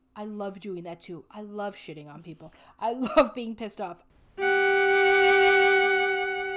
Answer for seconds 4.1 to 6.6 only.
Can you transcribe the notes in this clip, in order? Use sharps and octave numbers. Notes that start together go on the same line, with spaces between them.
G4 F#5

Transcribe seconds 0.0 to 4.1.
I love doing that too. I love shitting on people. I love being pissed off.